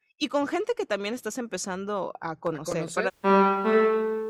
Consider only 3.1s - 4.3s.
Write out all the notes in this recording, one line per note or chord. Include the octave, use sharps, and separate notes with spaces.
G3
A3